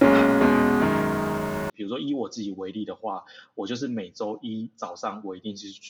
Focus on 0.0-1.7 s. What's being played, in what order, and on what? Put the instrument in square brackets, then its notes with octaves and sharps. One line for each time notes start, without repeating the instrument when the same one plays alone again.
[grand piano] B1 A#2 G#3 [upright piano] C#4
[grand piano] E2 B2 G#3
F#2 D#3 G#3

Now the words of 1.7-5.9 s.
比如说以我自己为例的话，我就是每周一早上我一定是